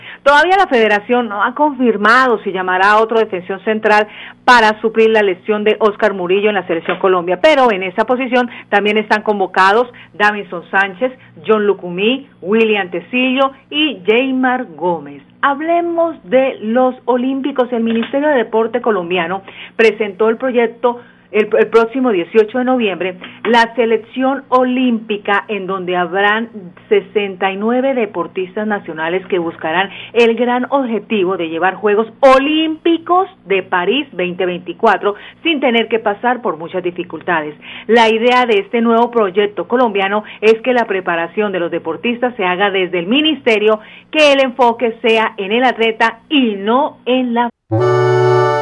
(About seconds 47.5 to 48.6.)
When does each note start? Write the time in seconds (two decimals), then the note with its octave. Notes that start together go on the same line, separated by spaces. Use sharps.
47.72 A2
47.79 B2 D4 A4 D5 F#5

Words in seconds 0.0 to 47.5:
Todavía la federación no ha confirmado si llamará a otro defensor central para suplir la lesión de Oscar Murillo en la selección Colombia, pero en esa posición también están convocados Davinson Sánchez, John Lucumí, William Tecillo y Jaymar Gómez. Hablemos de los Olímpicos. El Ministerio de Deporte colombiano presentó el proyecto el, próximo 18 de noviembre la selección olímpica en donde habrán 69 deportistas nacionales que buscarán el gran objetivo de llevar Juegos Olímpicos de París 2024 sin tener que pasar por muchas dificultades. La idea de este nuevo proyecto colombiano es que la preparación de los deportistas se haga desde el ministerio, que el enfoque sea en el atleta y no en la